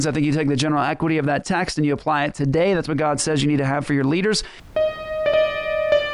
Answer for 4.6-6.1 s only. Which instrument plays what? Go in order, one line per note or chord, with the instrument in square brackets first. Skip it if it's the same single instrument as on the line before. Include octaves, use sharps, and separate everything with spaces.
[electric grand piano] D#5
D5
D#5
D5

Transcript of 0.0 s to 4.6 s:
I think you take the general equity of that text and you apply it today. That's what God says you need to have for your leaders.